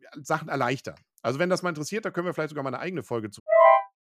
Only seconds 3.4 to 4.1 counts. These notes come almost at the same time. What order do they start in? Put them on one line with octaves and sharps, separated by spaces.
D#5 E5 C6 B5 G5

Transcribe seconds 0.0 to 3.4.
Sachen erleichtern. Also wenn das mal interessiert, da können wir vielleicht sogar mal eine eigene Folge zu